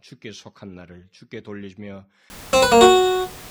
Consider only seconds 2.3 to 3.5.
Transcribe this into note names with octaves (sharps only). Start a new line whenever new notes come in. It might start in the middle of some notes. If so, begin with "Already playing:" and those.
C4
B4
A#3
F#4